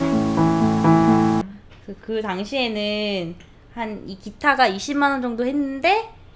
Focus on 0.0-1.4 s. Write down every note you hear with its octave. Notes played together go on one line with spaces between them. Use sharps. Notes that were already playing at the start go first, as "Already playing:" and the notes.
Already playing: E3 C#4
A2
E3
A2
E3
A2